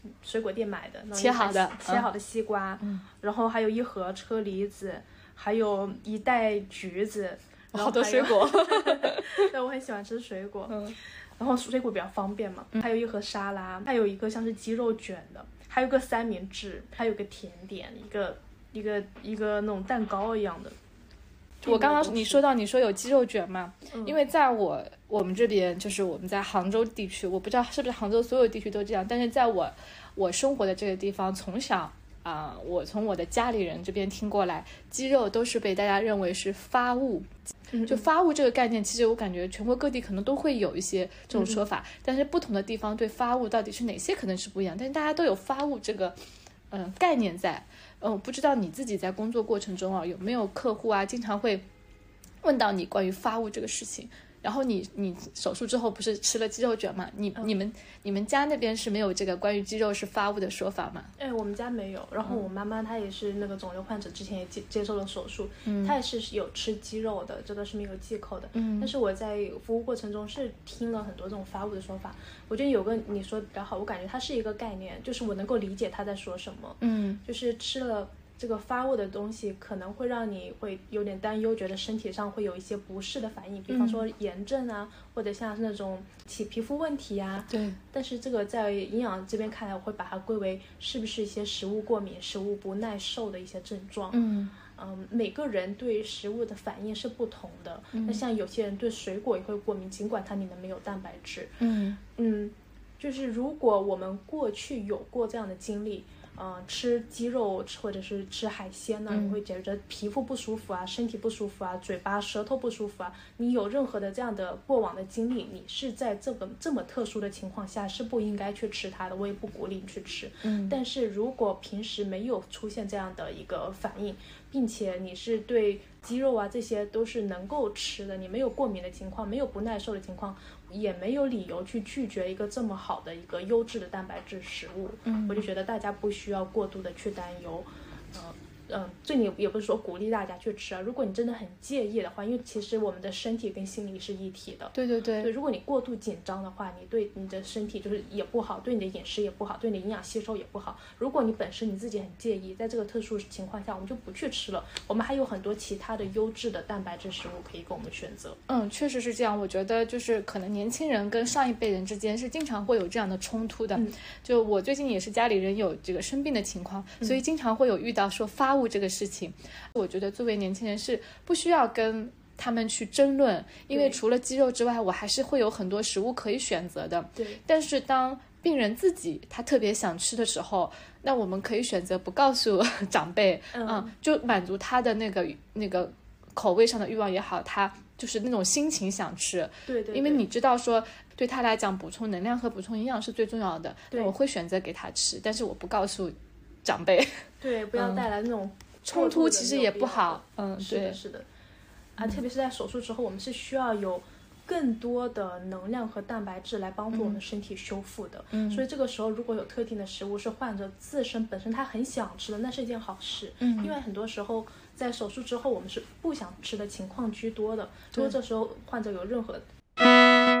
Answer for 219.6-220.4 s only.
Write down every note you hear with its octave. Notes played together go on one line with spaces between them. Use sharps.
B3 E5